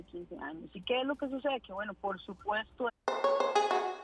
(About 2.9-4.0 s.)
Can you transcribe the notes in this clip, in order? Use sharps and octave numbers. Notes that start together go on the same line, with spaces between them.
C5
C#5
C5
G#4
F#4